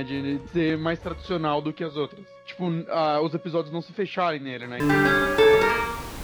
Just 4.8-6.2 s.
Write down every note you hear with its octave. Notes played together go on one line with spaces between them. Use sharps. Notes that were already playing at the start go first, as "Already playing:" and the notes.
Already playing: D3
G3 G4
C#4
C#4
A#2 A4
G3
A#4
A#3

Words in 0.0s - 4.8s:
De ser mais tradicional do que as outras. Tipo, uh, os episódios não se fecharem nele, né?